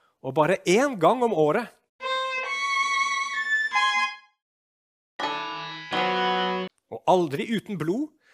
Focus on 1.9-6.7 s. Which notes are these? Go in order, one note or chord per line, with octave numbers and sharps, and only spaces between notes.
C5
C#6 B6
A6
G#5 C6
D4 A4 G#5 B5
D#3 F3 F#3 B3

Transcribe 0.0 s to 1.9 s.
og bare én gang om året,